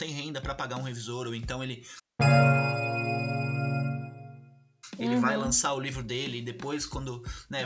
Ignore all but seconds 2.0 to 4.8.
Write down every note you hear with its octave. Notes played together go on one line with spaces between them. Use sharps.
A#2 C#3 F5 D#7